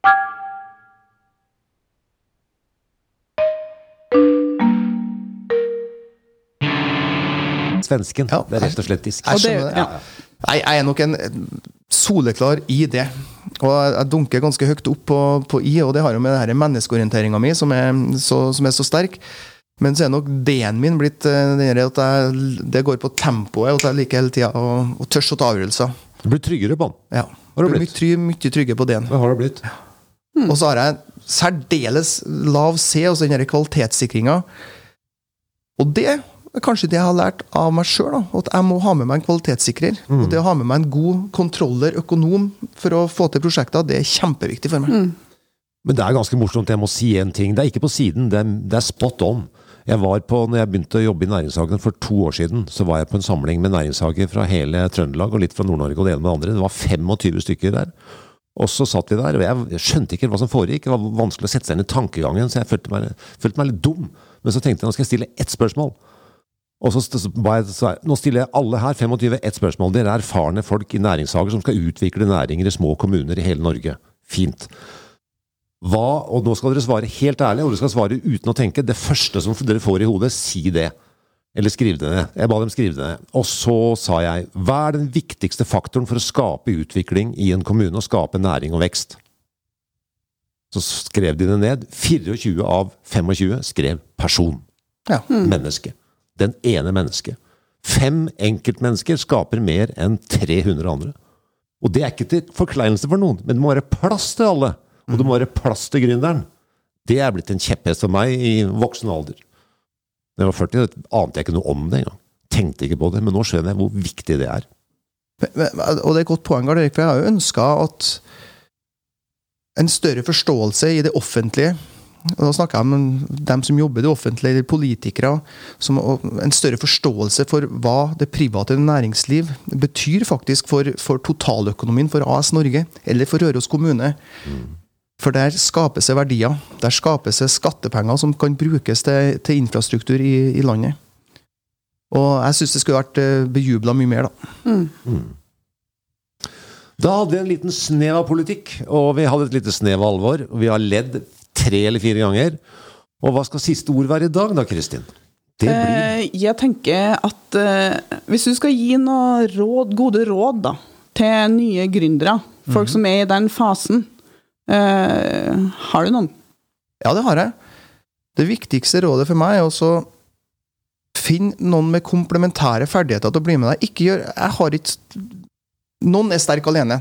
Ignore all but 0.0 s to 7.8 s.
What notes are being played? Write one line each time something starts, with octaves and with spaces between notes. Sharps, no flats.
G5 D6 F6 G#6
D#5
D4 B4
G3 A#3
A#4
F#2 D3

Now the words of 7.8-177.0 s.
svensken. Ja. Det er rett og slett disk. Jeg skjønner det. Nei, jeg er nok en soleklar i det. Og jeg jeg dunker ganske høyt opp på, på i, og det har jo med menneskeorienteringa mi, som, som er så sterk. Men så er nok D-en min blitt eh, den at jeg, det går på tempoet, og at jeg liker hele tida å, å tørs å ta avgjørelser. Du blir tryggere på den. Ja. Har du Blir blitt? Mye, mye tryggere på D-en. Hva har det blitt? Og så har jeg særdeles lav C, altså den kvalitetssikringa. Og det er kanskje det jeg har lært av meg sjøl, at jeg må ha med meg en kvalitetssikrer. Og det å ha med meg en god kontroller, økonom, for å få til prosjekter, det er kjempeviktig for meg. Men det er ganske morsomt. Jeg må si en ting. Det er ikke på siden, det er, det er spot on. Jeg var på, når jeg begynte å jobbe i Næringshagen for to år siden, så var jeg på en samling med næringshager fra hele Trøndelag og litt fra Nord-Norge og det ene med det andre. Det var 25 stykker der. Og så satt vi der, og jeg skjønte ikke hva som foregikk. Det var vanskelig å sette seg inn i tankegangen, så jeg følte meg, følte meg litt dum. Men så tenkte jeg nå skal jeg stille ett spørsmål. Og så jeg, Nå stiller jeg alle her 25 ett spørsmål. Dere er erfarne folk i næringshager som skal utvikle næringer i små kommuner i hele Norge. Fint. Hva, og nå skal dere svare helt ærlig, og dere skal svare uten å tenke. Det første som dere får i hodet, si det. Eller skriv det ned. Jeg ba dem skrive det ned. Og så sa jeg, hva er den viktigste faktoren for å skape utvikling i en kommune, og skape næring og vekst? Så skrev de det ned. 24 av 25 skrev person. Ja. Menneske. Den ene mennesket. Fem enkeltmennesker skaper mer enn 300 andre. Og det er ikke til forkleinelse for noen, men det må være plass til alle. Og det må være plass til gründeren. Det er blitt en kjepphest for meg i voksen alder. Da jeg var 40, ante jeg ikke noe om det engang. Tenkte ikke på det, men nå skjønner jeg hvor viktig det er. Men- men- Og det er et godt poeng, Erik, for jeg har jo ønska at en større forståelse i det offentlige og Da snakker jeg om dem som jobber i det offentlige, eller politikere. Som, en større forståelse for hva det private næringsliv betyr faktisk for, for totaløkonomien for AS Norge, eller for Røros kommune. For der skapes det verdier. Der skapes det skattepenger som kan brukes til, til infrastruktur i, i landet. Og jeg syns det skulle vært eh, bejubla mye mer, da. Da hadde vi en liten snev av politikk, og vi hadde et lite snev av alvor. Vi har ledd tre eller fire ganger. Og hva skal siste ord være i dag, da, Kristin? Det blir Eh, Jeg tenker at eh, hvis du skal gi noen råd, gode råd da, til nye gründere, folk som er i den fasen, eh, har du noen? Ja, det har jeg. Det viktigste rådet for meg er også Finn noen med komplementære ferdigheter til å bli med deg. Ikke gjør Jeg har ikke Noen er sterke alene.